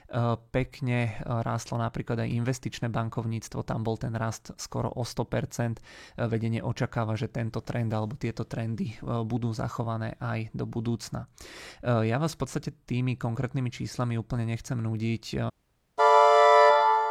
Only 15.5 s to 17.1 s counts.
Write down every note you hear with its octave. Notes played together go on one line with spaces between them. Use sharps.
A4 D5 F5 B5